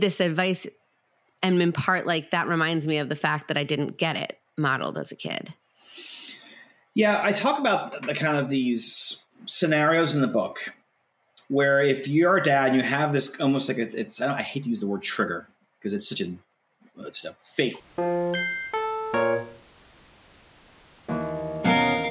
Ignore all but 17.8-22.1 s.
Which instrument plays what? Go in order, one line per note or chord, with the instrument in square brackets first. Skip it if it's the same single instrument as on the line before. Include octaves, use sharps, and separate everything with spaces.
[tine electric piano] F3
G6 C7
A4
A#2 A#4 C#5
[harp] D#2 E3
[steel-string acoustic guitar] B2 B3 C#4 [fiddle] A#4 F5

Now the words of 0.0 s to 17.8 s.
this advice and in part like that reminds me of the fact that I didn't get it modeled as a kid. Yeah, I talk about the kind of these scenarios in the book where if you're a dad and you have this almost like a, it's I, don't, I hate to use the word trigger because it's such a it's a fake